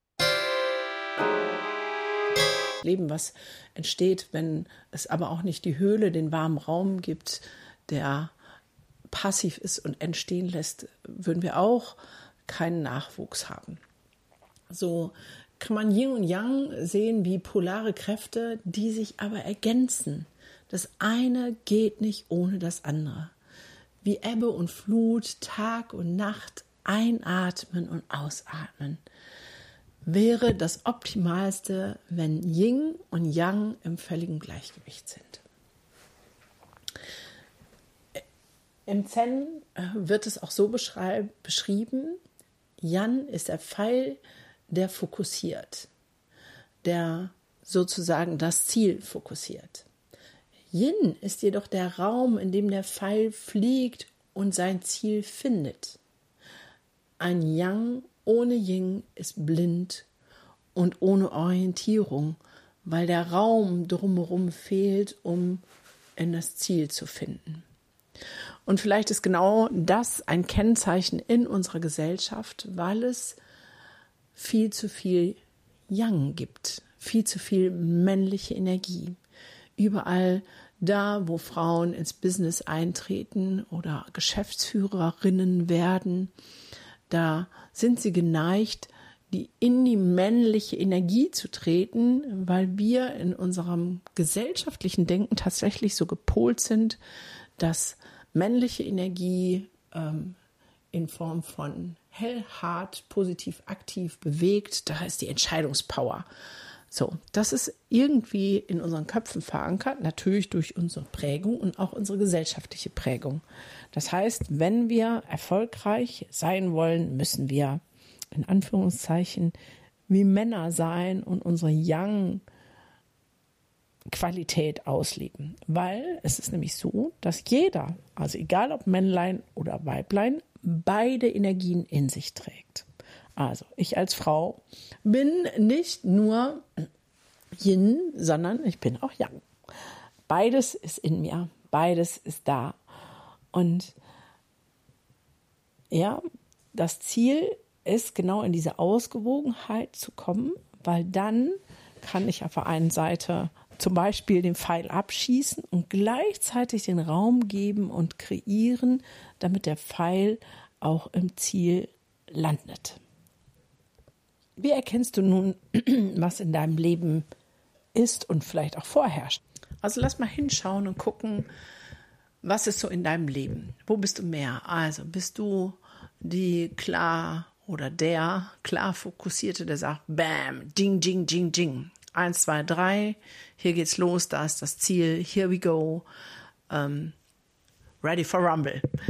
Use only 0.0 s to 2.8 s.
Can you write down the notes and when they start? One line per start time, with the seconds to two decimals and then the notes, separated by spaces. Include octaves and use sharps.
0.20 E4 F4 G4 C5 D5
1.18 F3 F#3 G#3 A3 D#4 F#5
1.63 G#4
2.36 C5 C#5 B5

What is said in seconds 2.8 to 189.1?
Leben, was entsteht, wenn es aber auch nicht die Höhle, den warmen Raum gibt, der passiv ist und entstehen lässt, würden wir auch keinen Nachwuchs haben. So kann man Yin und Yang sehen wie polare Kräfte, die sich aber ergänzen. Das eine geht nicht ohne das andere. Wie Ebbe und Flut, Tag und Nacht, einatmen und ausatmen. Wäre das Optimalste, wenn Yin und Yang im völligen Gleichgewicht sind. Im Zen äh, wird es auch so beschrieben, Yan ist der Pfeil, der fokussiert, der sozusagen das Ziel fokussiert. Yin ist jedoch der Raum, in dem der Pfeil fliegt und sein Ziel findet. Ein Yang ohne Yin ist blind und ohne Orientierung, weil der Raum drumherum fehlt, um in das Ziel zu finden. Und vielleicht ist genau das ein Kennzeichen in unserer Gesellschaft, weil es viel zu viel Yang gibt, viel zu viel männliche Energie. Überall da, wo Frauen ins Business eintreten oder Geschäftsführerinnen werden, da sind sie geneigt, die in die männliche Energie zu treten, weil wir in unserem gesellschaftlichen Denken tatsächlich so gepolt sind, dass männliche Energie ähm, in Form von hell, hart, positiv, aktiv, bewegt, da ist die Entscheidungspower. So, das ist irgendwie in unseren Köpfen verankert, natürlich durch unsere Prägung und auch unsere gesellschaftliche Prägung. Das heißt, wenn wir erfolgreich sein wollen, müssen wir in Anführungszeichen wie Männer sein und unsere Young Qualität ausleben. Weil es ist nämlich so, dass jeder, also egal ob Männlein oder Weiblein, beide Energien in sich trägt. Also ich als Frau bin nicht nur Yin, sondern ich bin auch Yang. Beides ist in mir, beides ist da. Und ja, das Ziel ist genau in diese Ausgewogenheit zu kommen, weil dann kann ich auf der einen Seite zum Beispiel den Pfeil abschießen und gleichzeitig den Raum geben und kreieren, damit der Pfeil auch im Ziel landet. Wie erkennst du nun, was in deinem Leben ist und vielleicht auch vorherrscht? Also lass mal hinschauen und gucken, was ist so in deinem Leben? Wo bist du mehr? Also bist du die klar oder der klar fokussierte, der sagt, bam, ding, ding, ding, ding. Eins, zwei, drei, hier geht's los, da ist das Ziel, here we go, um, ready for Rumble.